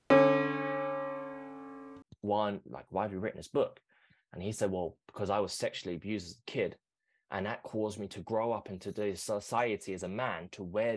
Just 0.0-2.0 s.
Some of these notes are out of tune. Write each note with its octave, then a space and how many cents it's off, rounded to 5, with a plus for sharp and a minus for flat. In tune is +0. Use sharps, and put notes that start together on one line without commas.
D3 +0 C#4 -25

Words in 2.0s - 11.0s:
one, like, why have you written this book? And he said, Well, because I was sexually abused as a kid. And that caused me to grow up into today's society as a man to wear